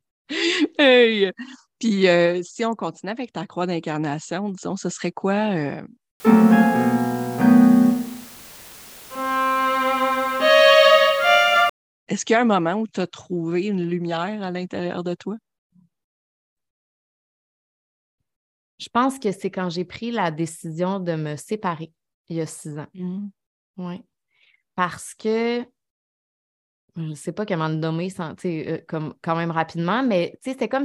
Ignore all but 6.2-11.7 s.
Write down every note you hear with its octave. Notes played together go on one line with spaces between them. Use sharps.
F3 F#3 A3 A#3 C4 A4
C5 F5 G#5
B2
D#3 F#3 A3 B3 G6
C4
C#5 D#5
D5 F5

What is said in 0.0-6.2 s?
Puis, euh, si on continue avec ta croix d'incarnation, disons, ce serait quoi... Euh,